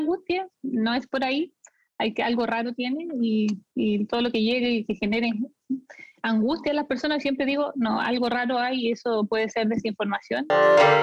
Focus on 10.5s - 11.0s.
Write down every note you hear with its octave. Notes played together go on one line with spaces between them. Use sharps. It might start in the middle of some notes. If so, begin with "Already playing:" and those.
Already playing: D3 F3 D4 G4
D3 G3 A#3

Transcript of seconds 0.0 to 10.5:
angustia, no es por ahí, hay que algo raro tiene y, y todo lo que llegue y que genere angustia a las personas, siempre digo, no, algo raro hay y eso puede ser desinformación